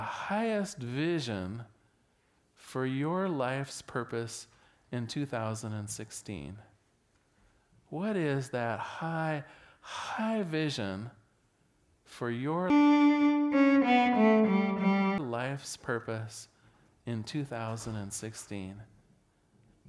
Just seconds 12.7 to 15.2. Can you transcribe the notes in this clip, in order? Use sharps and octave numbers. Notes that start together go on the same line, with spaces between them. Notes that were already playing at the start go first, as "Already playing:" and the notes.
Already playing: D4
C#4
B3
A3
G3
G3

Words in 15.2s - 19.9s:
life's purpose in 2016?